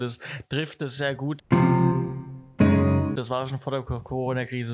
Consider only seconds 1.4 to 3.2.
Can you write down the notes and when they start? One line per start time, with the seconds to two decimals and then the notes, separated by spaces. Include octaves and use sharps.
1.52 C#2 C3 F3
2.60 F#2 C#3 G#3 D#4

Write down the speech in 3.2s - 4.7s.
Das war schon vor der Corona-Krise